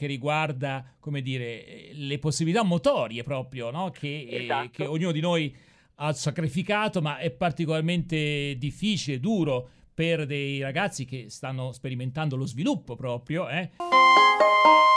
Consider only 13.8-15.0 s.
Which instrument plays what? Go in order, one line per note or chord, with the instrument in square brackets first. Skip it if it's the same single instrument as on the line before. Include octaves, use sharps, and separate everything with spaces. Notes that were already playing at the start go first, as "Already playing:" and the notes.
Already playing: [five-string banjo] F4
[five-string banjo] C4 [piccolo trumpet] C6
[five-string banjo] G#4
[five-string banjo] D#5 [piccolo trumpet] C6
[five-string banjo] D#4